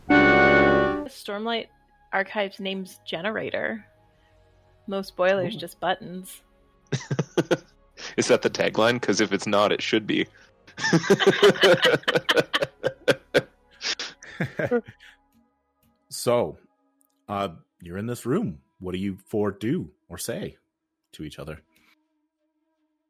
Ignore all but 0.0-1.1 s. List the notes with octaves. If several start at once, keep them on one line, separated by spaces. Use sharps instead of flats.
C#2 G3 D4 F#4 D5 F#5